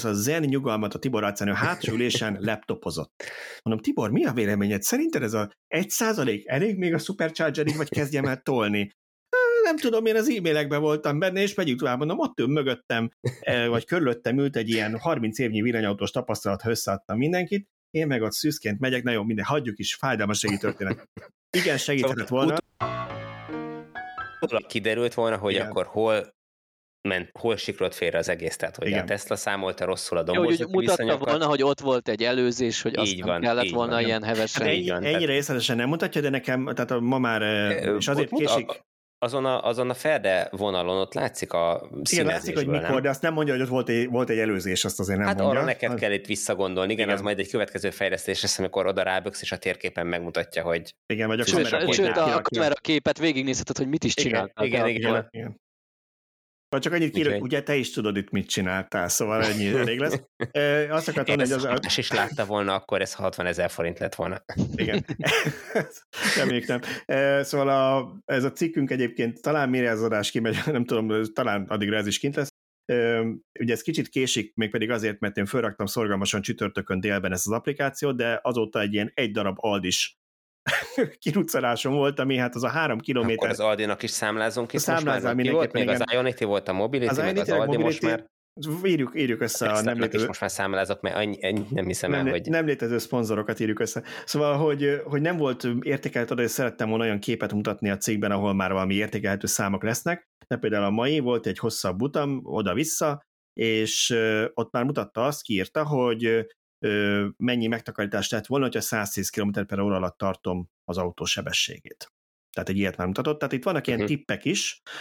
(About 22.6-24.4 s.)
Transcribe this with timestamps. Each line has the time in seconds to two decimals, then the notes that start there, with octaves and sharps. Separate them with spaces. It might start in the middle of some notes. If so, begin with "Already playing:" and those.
22.80 B1 E5 C#6
23.06 A1 C#5
23.48 D#3 A#3
23.95 F#5 G#6
24.18 E6 G6